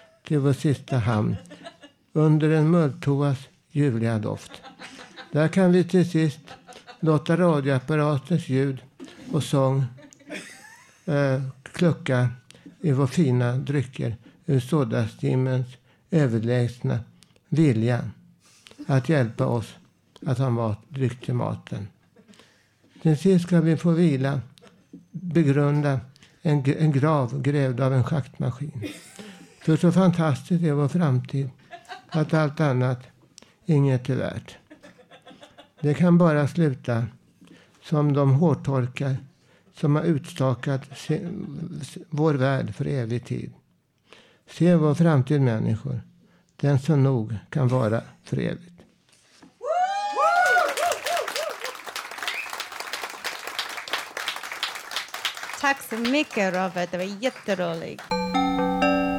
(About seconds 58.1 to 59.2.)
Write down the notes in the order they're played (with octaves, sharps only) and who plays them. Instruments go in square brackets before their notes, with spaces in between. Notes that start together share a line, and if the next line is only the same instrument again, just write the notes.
[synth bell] F#3 A5
C#4 G5
F#3
C#4 D5